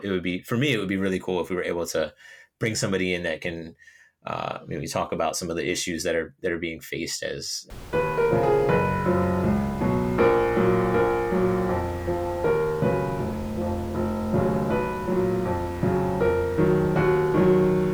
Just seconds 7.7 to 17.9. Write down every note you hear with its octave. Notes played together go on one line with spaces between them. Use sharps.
D#2 B4
A#4
C#3 F3
G#4
F#1 B4
F#2 F3
C#2
B2 F#3
A#1 A#4
A#2 F#3
A#1 A#4
A#2 F#3
F2
F3
D#2 A#4
C#3 F#3 B4
F1
F2 F3
F1
D#2 C#3 F#3
B1 B4
A#2 F#3
F2
C#3 F#3
F2 A#4
D#3 F#3
D#2 F#4
D#3 F#3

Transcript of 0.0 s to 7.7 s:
It would be for me. It would be really cool if we were able to bring somebody in that can uh, maybe talk about some of the issues that are that are being faced as